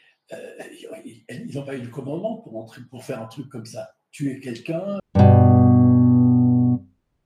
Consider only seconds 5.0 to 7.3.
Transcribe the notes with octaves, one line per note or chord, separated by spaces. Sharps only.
G2 B2